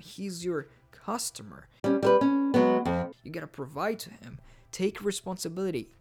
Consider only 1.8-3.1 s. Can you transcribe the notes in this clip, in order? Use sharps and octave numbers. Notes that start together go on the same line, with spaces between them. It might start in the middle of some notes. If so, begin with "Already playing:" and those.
G3 C#4
G3 A#4 B4
C#4
F#3 G#3 B3
F2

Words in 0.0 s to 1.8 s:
He's your customer.